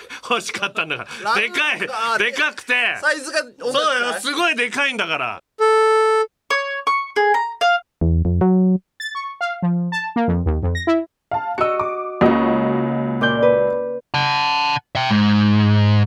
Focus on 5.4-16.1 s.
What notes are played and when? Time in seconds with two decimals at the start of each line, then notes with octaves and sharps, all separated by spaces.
5.60 A4
6.50 C#5
6.87 C#6
7.16 G#4
7.34 A#5
7.61 F5
8.01 E2
8.25 F2
8.41 F#3
9.00 A6
9.15 C#6
9.41 F5
9.62 F3
9.92 A5
10.16 A#3
10.28 F2
10.46 D#2
10.63 F2
10.75 A#6
10.87 E4
11.31 F5 A5
11.58 F#4 D#5 E6 C#7
11.79 D6
12.21 C#2 C#3 A#3 F#4 D#5
13.21 A#2 D5 G6
13.42 B4
14.14 F#5 A5
14.95 E5 G5
15.10 G#2